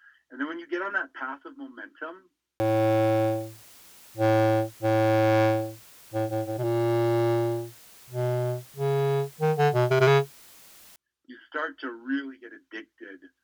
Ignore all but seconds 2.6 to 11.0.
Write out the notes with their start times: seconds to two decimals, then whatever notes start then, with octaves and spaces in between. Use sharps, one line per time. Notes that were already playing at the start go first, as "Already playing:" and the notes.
Already playing: A2
4.17 A2
4.83 A2
6.14 A2
6.30 A2
6.47 A2
6.58 B2
6.64 A#2
8.10 B2
8.76 C#3
9.41 D#3
9.58 D3
9.74 B2
9.90 C3
10.00 C3
10.07 C#3